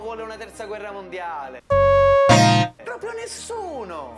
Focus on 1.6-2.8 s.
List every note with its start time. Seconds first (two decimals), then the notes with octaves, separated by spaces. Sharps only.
1.71 F#1 C#5
2.29 A#2 C#3 F3 G#3 D#4